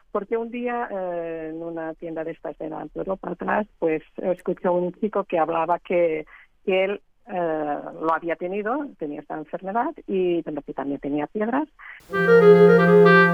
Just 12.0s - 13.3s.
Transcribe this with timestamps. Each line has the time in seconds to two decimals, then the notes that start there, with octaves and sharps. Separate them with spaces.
12.13 F3 G4
12.27 A#4
12.41 G#4
12.54 G#4
12.68 A#4
12.78 G4
12.87 G#4
13.05 G4